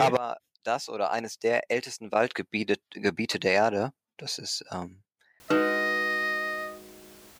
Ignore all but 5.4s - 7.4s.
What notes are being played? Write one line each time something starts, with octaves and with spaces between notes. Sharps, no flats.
G#3 D#4 F#4 B4 D#5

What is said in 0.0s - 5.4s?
aber das oder eines der ältesten Waldgebiete Gebiete der Erde. Das ist ähm,